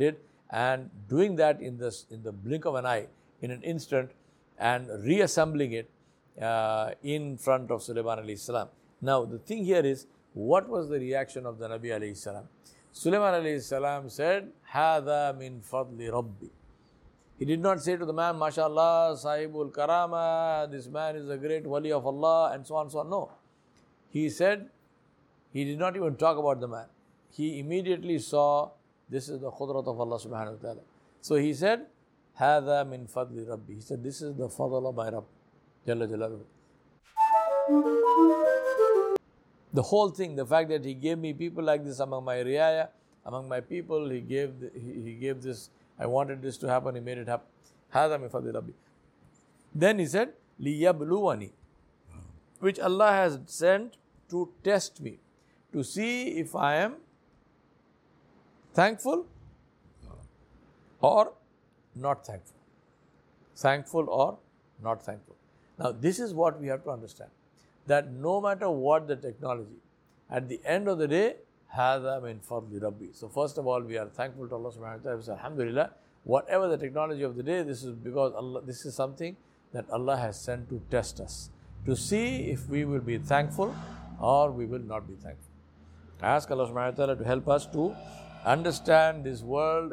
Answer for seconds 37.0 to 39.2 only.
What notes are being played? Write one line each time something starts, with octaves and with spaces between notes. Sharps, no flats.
A5
E5
C#5
D4
A#4
B5
E4
D#5
C5
C5
A4
G4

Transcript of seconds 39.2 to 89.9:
The whole thing, the fact that he gave me people like this among my riyaya, among my people, he gave, the, he, he gave this, I wanted this to happen, he made it happen. هذا min fadli Rabbi. Then he said, لِيَبْلُوَنِي Which Allah has sent to test me, to see if I am thankful or not thankful. Thankful or not thankful. Now, this is what we have to understand that no matter what the technology, at the end of the day, هذا من فضل ربي. So, first of all, we are thankful to Allah subhanahu wa ta'ala. Alhamdulillah, whatever the technology of the day, this is because Allah, this is something that Allah has sent to test us, to see if we will be thankful or we will not be thankful. I ask Allah subhanahu wa ta'ala to help us to understand this world